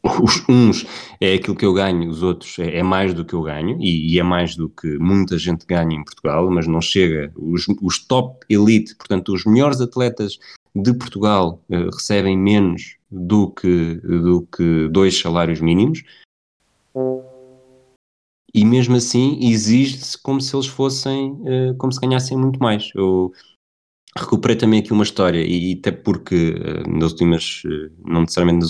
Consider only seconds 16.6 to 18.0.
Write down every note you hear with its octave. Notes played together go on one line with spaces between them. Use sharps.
C3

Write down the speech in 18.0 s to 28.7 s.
e mesmo assim exige-se como se eles fossem, uh, como se ganhassem muito mais. Eu recuperei também aqui uma história, e, até porque uh, nas últimas, uh, não necessariamente nas